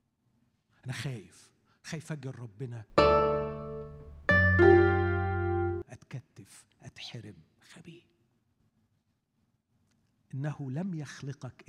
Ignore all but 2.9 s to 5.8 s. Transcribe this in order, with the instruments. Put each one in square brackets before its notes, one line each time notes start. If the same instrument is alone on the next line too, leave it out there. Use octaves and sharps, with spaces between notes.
[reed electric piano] D2 [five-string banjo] A3 A4 D5
[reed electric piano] F#2 A6 [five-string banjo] D5
[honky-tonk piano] F4 G4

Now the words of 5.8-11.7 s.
أتكتف أتحرم. خبي إنه لم يخلقك